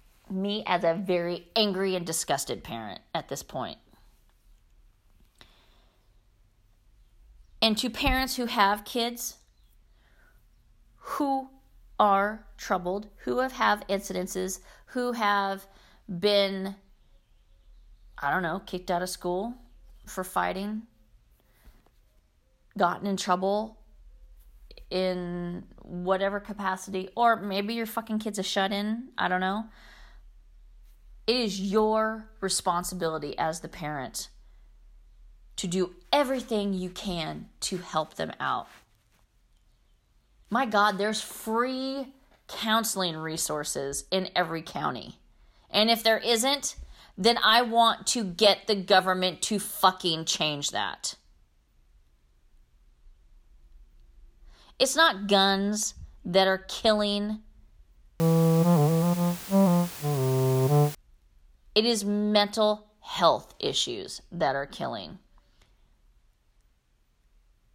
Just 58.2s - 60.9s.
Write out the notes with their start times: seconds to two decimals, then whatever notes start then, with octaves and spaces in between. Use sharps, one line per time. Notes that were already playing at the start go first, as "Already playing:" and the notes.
Already playing: E3
58.64 F3
58.77 D3
58.90 E3
59.02 F3
59.15 F3
59.50 G3
59.67 F3
60.01 D3
60.18 C3
60.69 D3